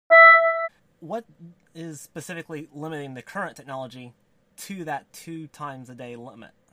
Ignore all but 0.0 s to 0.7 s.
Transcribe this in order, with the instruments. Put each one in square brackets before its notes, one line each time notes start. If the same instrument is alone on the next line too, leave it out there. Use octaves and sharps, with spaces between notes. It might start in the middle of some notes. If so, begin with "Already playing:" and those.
[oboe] E5